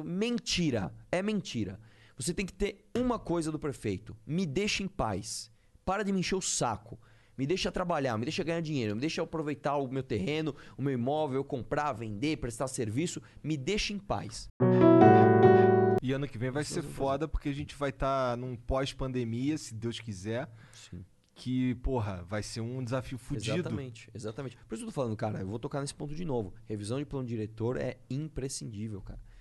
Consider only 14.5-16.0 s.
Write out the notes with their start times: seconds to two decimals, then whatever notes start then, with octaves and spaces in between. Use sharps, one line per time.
14.60 B2 F#3
14.81 E4
15.01 A2 G3 F#4
15.22 F#4
15.43 A2 G3 F#4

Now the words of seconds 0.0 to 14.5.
Mentira. É mentira. Você tem que ter uma coisa do prefeito: me deixa em paz. Para de me encher o saco. Me deixa trabalhar, me deixa ganhar dinheiro, me deixa aproveitar o meu terreno, o meu imóvel, comprar, vender, prestar serviço. Me deixa em paz.